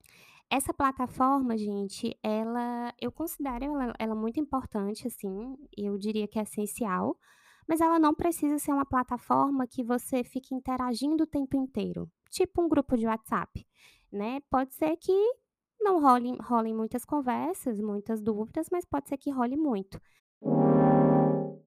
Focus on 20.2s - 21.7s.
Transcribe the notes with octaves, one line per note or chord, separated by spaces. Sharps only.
D#3 G3 G#3 A#3 C4 C#4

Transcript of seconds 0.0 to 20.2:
Essa plataforma, gente, ela eu considero ela ela muito importante, assim, eu diria que é essencial, mas ela não precisa ser uma plataforma que você fique interagindo o tempo inteiro, tipo um grupo de WhatsApp, né. Pode ser que não role rolem muitas conversas, muitas dúvidas, mas pode ser que role muito.